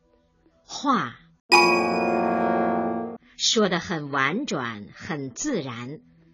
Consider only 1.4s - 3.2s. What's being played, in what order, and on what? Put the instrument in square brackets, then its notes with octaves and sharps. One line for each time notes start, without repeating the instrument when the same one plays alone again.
[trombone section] F2 A2 F#3 [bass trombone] A#3 [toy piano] F4 G#5 C#6 [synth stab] D#7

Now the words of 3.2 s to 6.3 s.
说的很婉转，很自然，